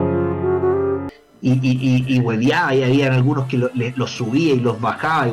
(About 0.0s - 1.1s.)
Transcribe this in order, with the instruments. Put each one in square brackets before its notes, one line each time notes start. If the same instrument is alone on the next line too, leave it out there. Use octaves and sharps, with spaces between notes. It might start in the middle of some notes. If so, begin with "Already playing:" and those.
Already playing: [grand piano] F#2 C#3 F3
[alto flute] F4
F#4
F#4
G4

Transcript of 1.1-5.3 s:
y, y, y, y hueveabais, y habían algunos que lo- le- los subía y los bajaba, y